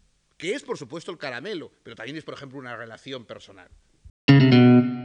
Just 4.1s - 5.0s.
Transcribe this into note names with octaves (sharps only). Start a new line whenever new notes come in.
C#3
C3
B2